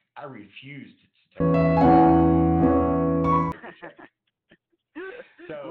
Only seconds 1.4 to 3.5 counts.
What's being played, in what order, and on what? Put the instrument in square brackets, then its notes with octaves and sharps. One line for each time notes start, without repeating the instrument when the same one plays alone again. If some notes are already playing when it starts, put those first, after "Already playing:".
Already playing: [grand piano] E2 E3 C#4
E5
G#5
E2 E3 C#4 F#5
E2 E3 C#4
C#6
B5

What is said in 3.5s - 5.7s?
take a check. so,